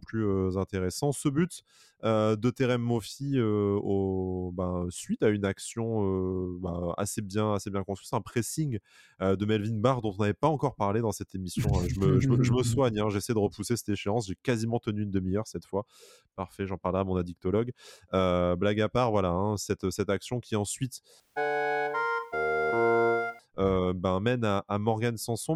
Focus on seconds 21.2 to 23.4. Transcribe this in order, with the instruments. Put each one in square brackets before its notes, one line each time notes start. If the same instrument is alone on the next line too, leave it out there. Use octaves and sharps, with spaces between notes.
[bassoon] D3 [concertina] F#5 G#5
[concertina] A#4 C6
[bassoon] D#2 [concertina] F5
[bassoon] A#2